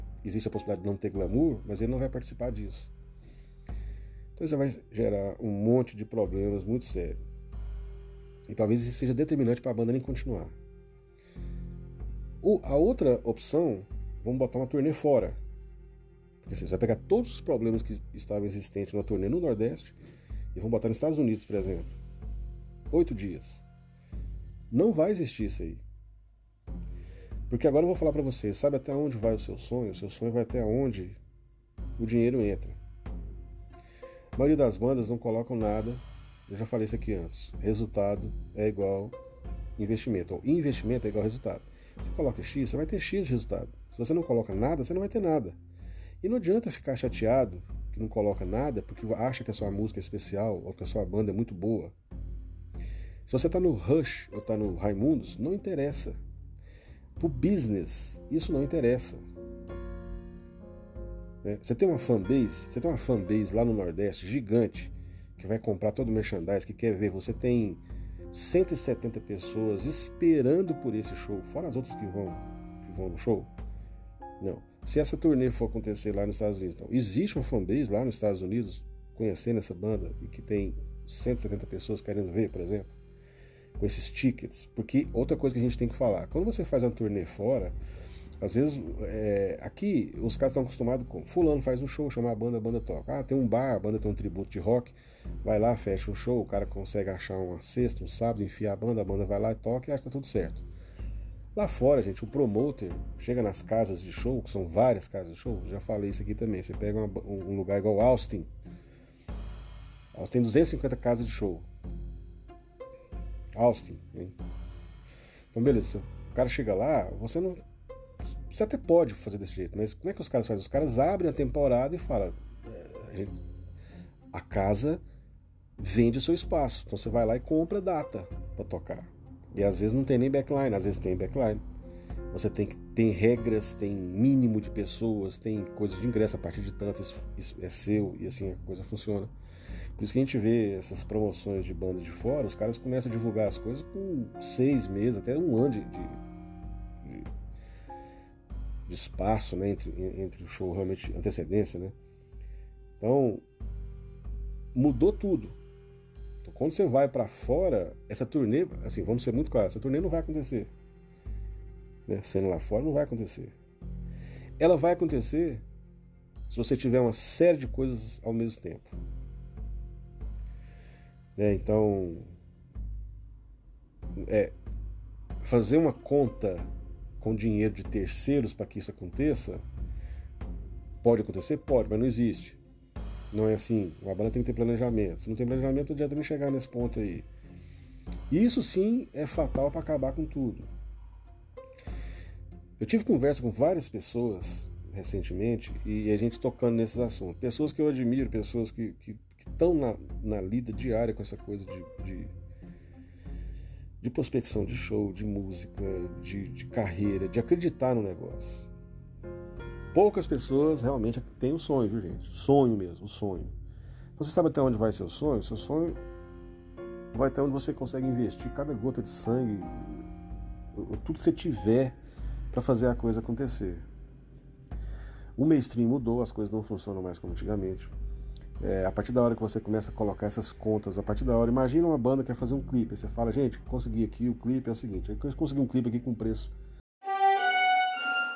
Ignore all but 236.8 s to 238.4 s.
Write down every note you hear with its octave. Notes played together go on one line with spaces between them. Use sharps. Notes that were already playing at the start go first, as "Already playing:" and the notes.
G4
F#5
F6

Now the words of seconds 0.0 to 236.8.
existe a possibilidade de não ter glamour, mas ele não vai participar disso. Então isso vai gerar um monte de problemas muito sérios. E talvez isso seja determinante para a banda nem continuar. O, a outra opção, vamos botar uma turnê fora. Porque assim, você vai pegar todos os problemas que estavam existentes na turnê no Nordeste e vão botar nos Estados Unidos, por exemplo. Oito dias. Não vai existir isso aí. Porque agora eu vou falar para você, sabe até onde vai o seu sonho? O seu sonho vai até onde o dinheiro entra. A maioria das bandas não colocam nada, eu já falei isso aqui antes. Resultado é igual investimento. Ou investimento é igual resultado. Você coloca X, você vai ter X de resultado. Se você não coloca nada, você não vai ter nada. E não adianta ficar chateado que não coloca nada porque acha que a sua música é especial ou que a sua banda é muito boa. Se você está no Rush ou está no Raimundos, não interessa. Pro business, isso não interessa. É, você tem uma fanbase, você tem uma fanbase lá no Nordeste gigante que vai comprar todo o merchandise, que quer ver. Você tem 170 pessoas esperando por esse show, fora as outras que vão, que vão no show. Não. Se essa turnê for acontecer lá nos Estados Unidos, então, existe uma fanbase lá nos Estados Unidos conhecendo essa banda e que tem 170 pessoas querendo ver, por exemplo, com esses tickets. Porque outra coisa que a gente tem que falar, quando você faz uma turnê fora, Às vezes, é, aqui, os caras estão acostumados com fulano faz um show, chama a banda, a banda toca. Ah, tem um bar, a banda tem um tributo de rock, vai lá, fecha o show, o cara consegue achar uma sexta, um sábado, enfia a banda, a banda vai lá e toca e acha que tá tudo certo. Lá fora, gente, o promoter chega nas casas de show, que são várias casas de show, já falei isso aqui também. Você pega uma, um lugar igual Austin. Austin tem 250 casas de show. Austin, hein? Então, beleza. O cara chega lá, você não. Você até pode fazer desse jeito, mas como é que os caras fazem? Os caras abrem a temporada e falam: é, a, gente, a casa vende o seu espaço. Então você vai lá e compra data para tocar. E às vezes não tem nem backline, às vezes tem backline. Você tem que tem regras, tem mínimo de pessoas, tem coisa de ingresso a partir de tanto, isso, isso é seu e assim a coisa funciona. Por isso que a gente vê essas promoções de bandas de fora, os caras começam a divulgar as coisas com seis meses, até um ano de, de, de espaço né, entre, entre o show realmente antecedência. Né? Então, mudou tudo. Então, quando você vai para fora, essa turnê, assim, vamos ser muito claros, essa turnê não vai acontecer. Né? Sendo lá fora, não vai acontecer. Ela vai acontecer se você tiver uma série de coisas ao mesmo tempo. Né? Então, é, fazer uma conta com dinheiro de terceiros para que isso aconteça, pode acontecer? Pode, mas não existe. Não é assim. Uma banda tem que ter planejamento. Se não tem planejamento, adianta nem chegar nesse ponto aí. Isso sim é fatal para acabar com tudo. Eu tive conversa com várias pessoas recentemente e a gente tocando nesses assuntos. Pessoas que eu admiro, pessoas que estão na, na lida diária com essa coisa de, de, de prospecção de show, de música, de, de carreira, de acreditar no negócio. Poucas pessoas realmente têm o sonho, viu, gente? Sonho mesmo, o sonho. Então você sabe até onde vai seu sonho? Seu sonho vai até onde você consegue investir cada gota de sangue, tudo que você tiver para fazer a coisa acontecer. O mainstream mudou, as coisas não funcionam mais como antigamente. É, a partir da hora que você começa a colocar essas contas, a partir da hora, imagina uma banda que quer fazer um clipe, você fala, gente, consegui aqui, o clipe é o seguinte, eu consegui um clipe aqui com preço